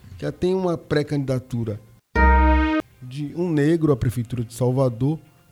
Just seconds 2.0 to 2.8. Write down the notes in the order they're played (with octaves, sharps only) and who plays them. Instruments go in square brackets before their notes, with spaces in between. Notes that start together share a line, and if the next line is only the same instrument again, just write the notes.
[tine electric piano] C2 [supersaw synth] D#4 [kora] A#4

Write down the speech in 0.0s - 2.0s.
que tem uma pré-candidatura